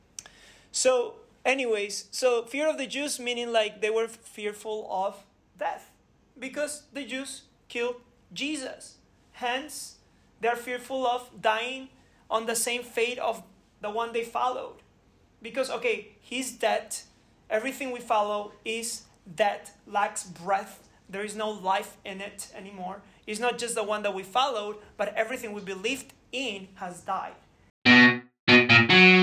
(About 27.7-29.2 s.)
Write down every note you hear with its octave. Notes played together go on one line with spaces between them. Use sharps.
B2
B2
A#2
F#3